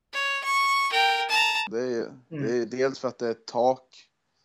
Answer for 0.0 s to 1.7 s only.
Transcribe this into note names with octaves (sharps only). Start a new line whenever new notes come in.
C#5
C#6
A#4 G5
A5 A#5